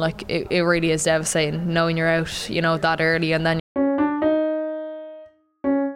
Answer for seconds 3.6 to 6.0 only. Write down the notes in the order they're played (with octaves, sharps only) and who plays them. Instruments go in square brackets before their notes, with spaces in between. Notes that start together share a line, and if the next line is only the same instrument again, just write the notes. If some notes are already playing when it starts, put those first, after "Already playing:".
[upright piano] C#4
D4
D#4
C#4